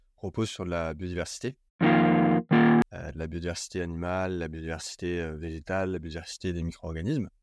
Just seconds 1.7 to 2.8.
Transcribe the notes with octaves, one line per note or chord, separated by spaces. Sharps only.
F2 D#3 A#3 F4
D#3 A#3 F4